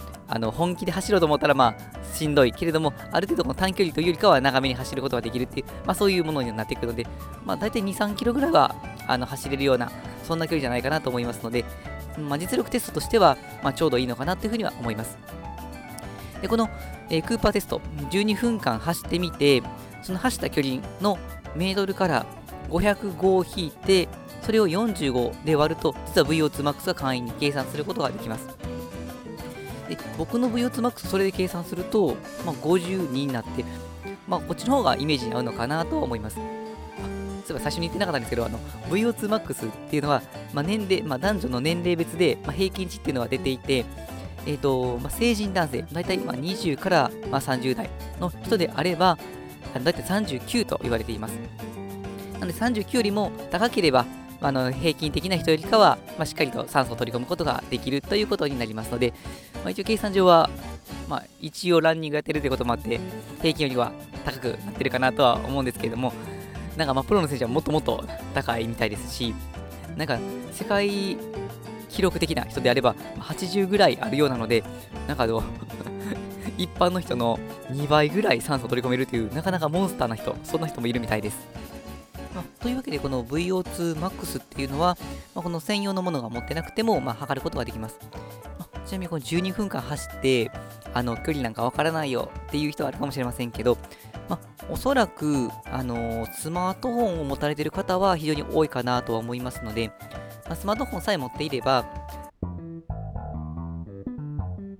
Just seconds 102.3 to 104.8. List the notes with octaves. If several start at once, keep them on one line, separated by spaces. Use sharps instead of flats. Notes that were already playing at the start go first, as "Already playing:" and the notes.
F2
E3
G#1
D1
D#2
E2
G2
B3
D3
F2
G3